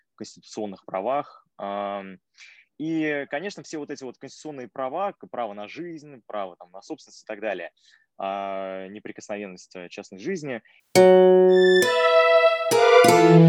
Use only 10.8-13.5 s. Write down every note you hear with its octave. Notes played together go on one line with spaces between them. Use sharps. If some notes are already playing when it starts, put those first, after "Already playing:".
F#3
A6
B4 E5
G#4 A#4 B4 F5 D6
E3 F4 A4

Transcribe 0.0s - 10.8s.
конституционных правах. И, конечно, все вот эти вот конституционные права, право на жизнь, право там, на собственность и так далее, неприкосновенность э, частной жизни,